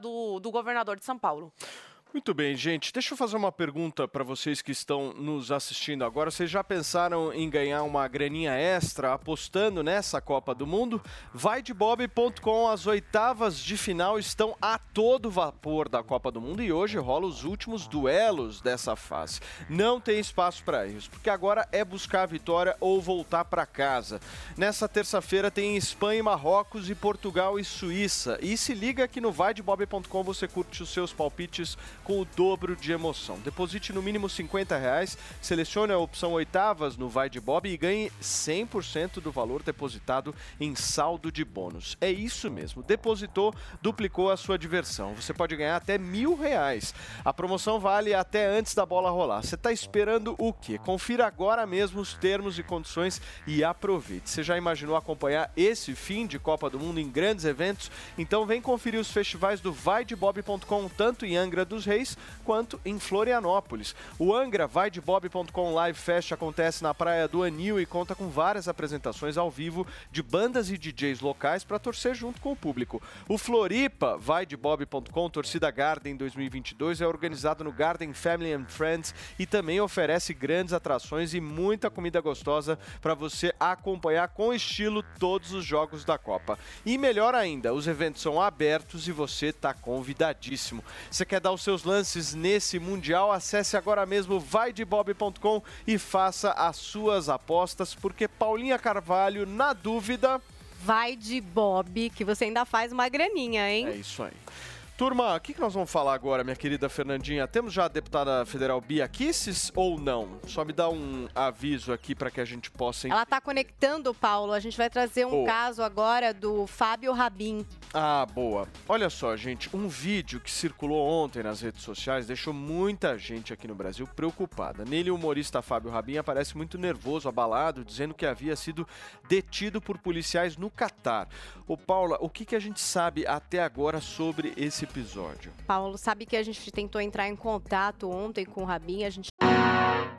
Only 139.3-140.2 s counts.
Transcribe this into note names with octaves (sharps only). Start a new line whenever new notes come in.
F#2 B2 A#3 F#4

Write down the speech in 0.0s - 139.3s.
do, do governador de São Paulo. Muito bem, gente. Deixa eu fazer uma pergunta para vocês que estão nos assistindo agora. Vocês já pensaram em ganhar uma graninha extra apostando nessa Copa do Mundo? Vai de bob.com. As oitavas de final estão a todo vapor da Copa do Mundo e hoje rola os últimos duelos dessa fase. Não tem espaço para erros, porque agora é buscar a vitória ou voltar para casa. Nessa terça-feira tem Espanha e Marrocos e Portugal e Suíça. E se liga que no vaidebob.com você curte os seus palpites com o dobro de emoção. Deposite no mínimo 50 reais, selecione a opção oitavas no Vai de Bob e ganhe 100% do valor depositado em saldo de bônus. É isso mesmo, depositou, duplicou a sua diversão. Você pode ganhar até mil reais. A promoção vale até antes da bola rolar. Você está esperando o quê? Confira agora mesmo os termos e condições e aproveite. Você já imaginou acompanhar esse fim de Copa do Mundo em grandes eventos? Então vem conferir os festivais do vaidebob.com, tanto em Angra dos quanto em Florianópolis. O Angra vaidebob.com Live Fest acontece na praia do Anil e conta com várias apresentações ao vivo de bandas e DJs locais para torcer junto com o público. O Floripa vaidebob.com Torcida Garden 2022 é organizado no Garden Family and Friends e também oferece grandes atrações e muita comida gostosa para você acompanhar com estilo todos os jogos da Copa. E melhor ainda, os eventos são abertos e você está convidadíssimo. Você quer dar os seus lances nesse mundial? Acesse agora mesmo vaidebob.com e faça as suas apostas, porque Paulinha Carvalho, na dúvida, vai de Bob, que você ainda faz uma graninha, hein? É isso aí. Turma, o que, que nós vamos falar agora, minha querida Fernandinha? Temos já a deputada federal Bia Kisses ou não? Só me dá um aviso aqui para que a gente possa. Ela tá conectando, Paulo. A gente vai trazer um Boa. caso agora do Fábio Rabin. Ah, boa. Olha só, gente, um vídeo que circulou ontem nas redes sociais deixou muita gente aqui no Brasil preocupada. Nele, o humorista Fábio Rabin aparece muito nervoso, abalado, dizendo que havia sido detido por policiais no Catar. Ô, Paula, o que, que a gente sabe até agora sobre esse episódio? Paulo, sabe que a gente tentou entrar em contato ontem com o Rabin, a gente